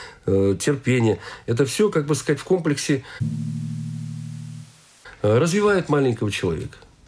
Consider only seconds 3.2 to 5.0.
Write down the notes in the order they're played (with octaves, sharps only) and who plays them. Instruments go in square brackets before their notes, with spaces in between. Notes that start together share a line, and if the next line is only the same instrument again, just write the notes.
[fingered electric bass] A#2 D#3 A3 A#3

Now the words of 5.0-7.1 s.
э, развивает маленького человека.